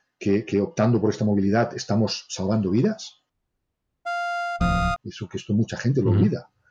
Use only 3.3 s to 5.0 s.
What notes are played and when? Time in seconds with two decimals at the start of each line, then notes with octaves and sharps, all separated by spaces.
4.06 F5
4.61 D1 C2 F3 F5 D#6